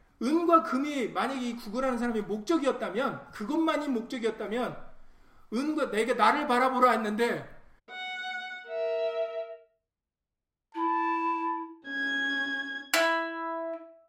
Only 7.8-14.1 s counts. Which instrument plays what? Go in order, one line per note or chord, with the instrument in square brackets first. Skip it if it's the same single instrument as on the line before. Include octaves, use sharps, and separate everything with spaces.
[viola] F#5
A#4 E5
[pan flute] E4 [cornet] A5
[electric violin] C#4 G#6
[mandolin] E4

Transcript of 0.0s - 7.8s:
은과 금이 만약에 이 구걸하는 사람이 목적이었다면 그것만이 목적이었다면 은과 내게 나를 바라보라 했는데